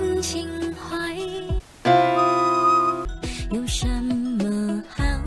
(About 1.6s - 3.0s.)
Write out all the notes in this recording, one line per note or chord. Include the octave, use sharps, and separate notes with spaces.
C3 E4 F4
D#6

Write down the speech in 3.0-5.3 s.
有什么好